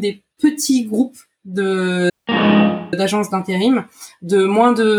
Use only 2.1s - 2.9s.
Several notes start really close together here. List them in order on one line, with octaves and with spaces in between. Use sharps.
A#3 G2 F3 G#3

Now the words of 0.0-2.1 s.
des petits groupes de